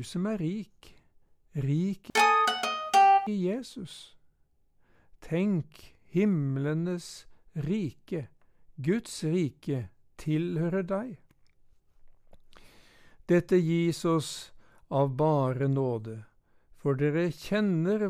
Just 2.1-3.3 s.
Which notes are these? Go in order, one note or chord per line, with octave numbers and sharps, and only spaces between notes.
A4 G#5 D#6
F#5
D#5
G4 G5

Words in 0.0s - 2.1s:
som er rik, rik